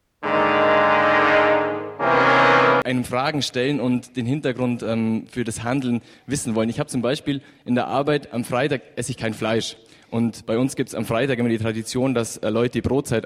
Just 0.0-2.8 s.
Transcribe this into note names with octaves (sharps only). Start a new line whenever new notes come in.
G#2 D3 D#3 G#3 A#3 D#4
C3 D#3 E3 A#3 B3 C#4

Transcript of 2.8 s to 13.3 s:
einem Fragen stellen und den Hintergrund ähm, für das Handeln wissen wollen. Ich habe zum Beispiel in der Arbeit am Freitag esse ich kein Fleisch. Und bei uns gibt es am Freitag immer die Tradition, dass äh, Leute die Brotzeit